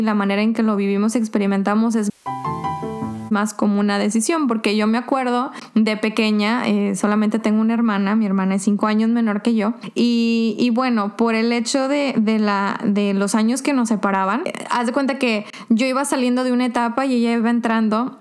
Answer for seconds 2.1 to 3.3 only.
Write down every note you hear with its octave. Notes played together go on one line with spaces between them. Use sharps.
C3 G5 B5
E3 A3 A5 C6
D#3 G5 B5
A3
A2